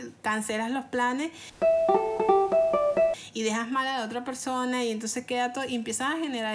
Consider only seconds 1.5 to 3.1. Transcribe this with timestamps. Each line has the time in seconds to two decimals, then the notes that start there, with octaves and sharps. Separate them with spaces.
1.62 E5
1.88 G4
1.94 A4
2.20 A4
2.29 G4
2.52 E5
2.73 D5
2.97 E5